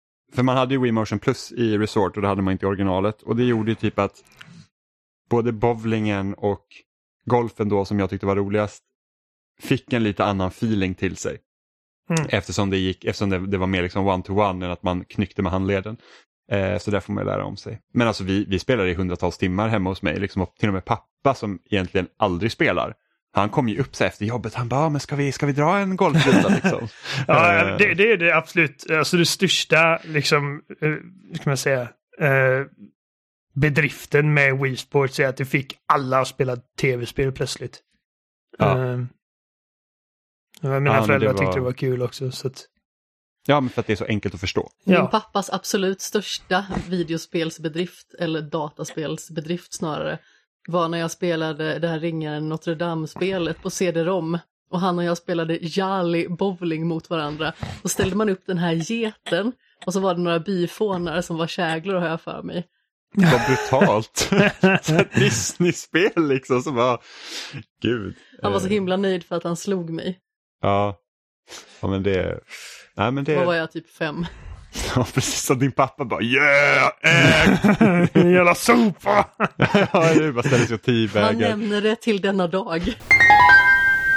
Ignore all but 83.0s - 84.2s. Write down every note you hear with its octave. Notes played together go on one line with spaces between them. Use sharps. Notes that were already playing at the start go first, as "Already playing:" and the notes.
C7
A#6
G#5
B5
G6